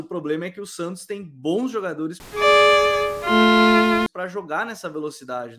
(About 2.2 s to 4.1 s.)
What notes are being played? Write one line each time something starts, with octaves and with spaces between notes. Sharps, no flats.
G#4 D5
A3 F4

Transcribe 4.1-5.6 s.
para jogar nessa velocidade,